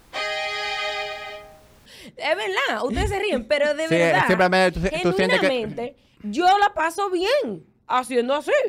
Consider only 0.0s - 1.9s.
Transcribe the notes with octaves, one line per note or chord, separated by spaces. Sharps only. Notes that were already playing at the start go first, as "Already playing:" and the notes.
G#4 D#5 G5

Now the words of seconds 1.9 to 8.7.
verdad, ustedes se ríen, pero de Sí, verdad, simplemente tú- tú sientes que- genuinamente, yo la paso bien haciendo así,